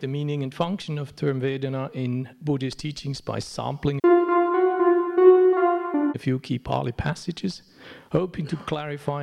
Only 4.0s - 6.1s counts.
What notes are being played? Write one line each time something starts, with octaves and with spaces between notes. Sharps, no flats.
F4
F4
F#4
F4
F#4
F#4
F4
D4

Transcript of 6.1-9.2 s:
a few key Pali passages, hoping to clarify